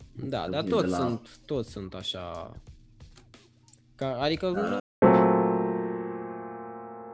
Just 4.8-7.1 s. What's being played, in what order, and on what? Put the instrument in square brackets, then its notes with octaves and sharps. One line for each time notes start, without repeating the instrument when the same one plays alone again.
[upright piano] A#2 F#3 A3 C4